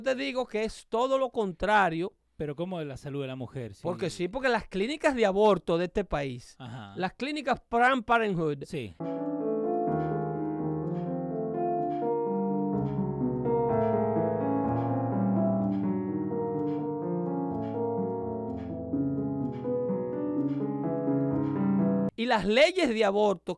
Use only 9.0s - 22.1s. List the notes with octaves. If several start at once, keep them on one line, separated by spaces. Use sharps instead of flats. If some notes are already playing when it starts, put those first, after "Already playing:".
Already playing: E3 C#4
D4
A3
F4
D#2
G#3
D#3
D#2
F3
C4
A3
F4
D3
A#3
G3
D3
C#2
F#3
B2
A#3
A2
G#3
E3
C#4
A#2
C4
G3
E4
G2
F#3
D#3
A#3
D3
A#3
F3
C#4
A2
A#3
F#3
A2
F2
E3
C#3
G#3
B2
B3
F#3
D4
C#3
G#3
E3
C#3
G#2
G3
E3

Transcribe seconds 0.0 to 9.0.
te digo que es todo lo contrario. Pero ¿cómo de la salud de la mujer? Sí. Porque sí, porque las clínicas de aborto de este país, Ajá. las clínicas Planned Parenthood Sí.